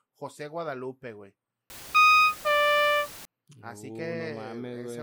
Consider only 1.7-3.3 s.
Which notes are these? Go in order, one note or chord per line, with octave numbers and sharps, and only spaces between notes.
D#6
D5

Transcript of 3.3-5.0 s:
Así Uh, que no mames, ese güey.